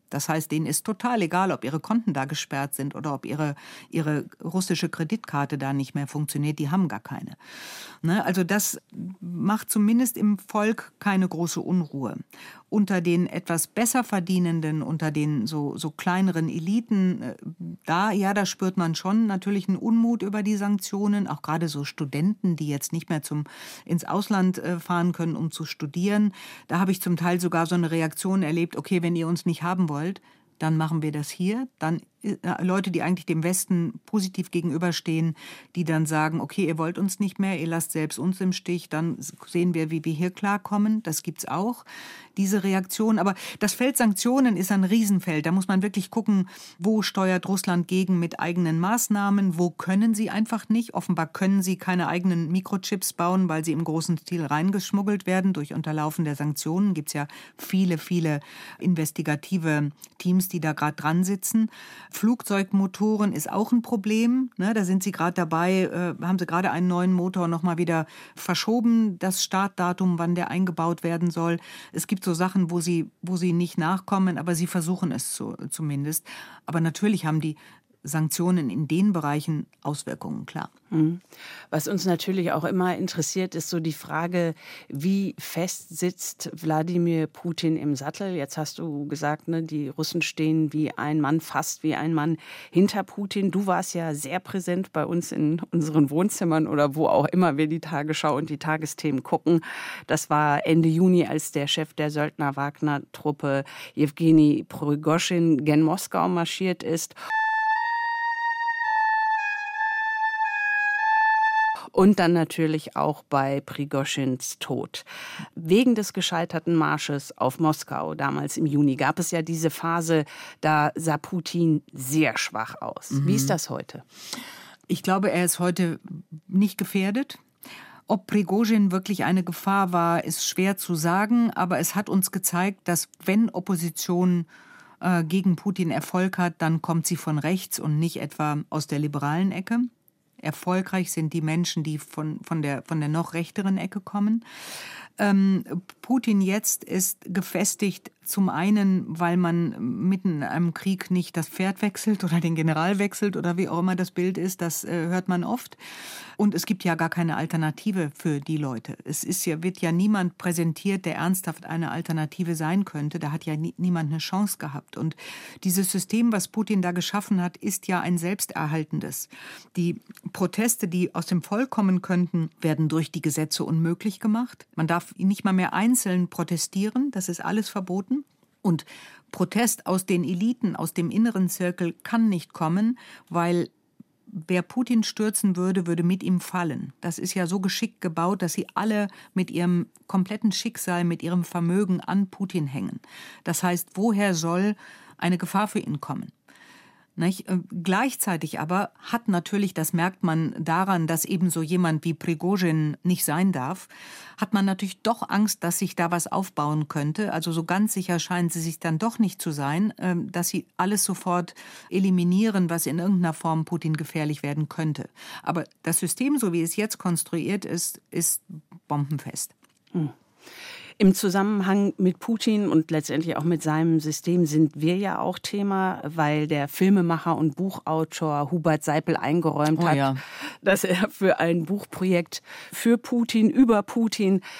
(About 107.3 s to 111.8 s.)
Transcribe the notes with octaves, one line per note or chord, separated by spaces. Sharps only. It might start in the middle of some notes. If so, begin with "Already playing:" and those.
Already playing: A5
A#5
A5
G#5
G#5
G#5
A5
G#5
A5
A5